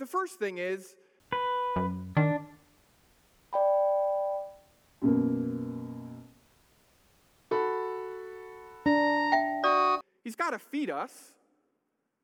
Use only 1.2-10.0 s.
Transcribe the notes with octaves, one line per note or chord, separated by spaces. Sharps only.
B4
F#2
D#3 D4
D5 G5 B5
F#2 B2 A#3
F#4 A4 B5
D4 A#5
E5 G5
F#4 D5 D#6